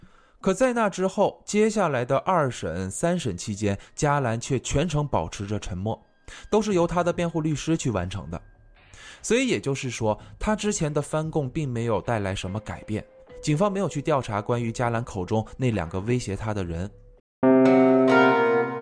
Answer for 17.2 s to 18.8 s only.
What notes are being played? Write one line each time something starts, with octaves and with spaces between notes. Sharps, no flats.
C3
F#3
A#2 B3 A#4